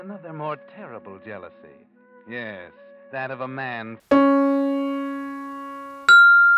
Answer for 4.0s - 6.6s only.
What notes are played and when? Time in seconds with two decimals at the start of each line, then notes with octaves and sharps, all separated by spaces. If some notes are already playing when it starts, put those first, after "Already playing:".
4.11 C#4
6.09 F6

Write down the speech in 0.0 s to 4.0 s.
another more terrible jealousy. Yes, that of a man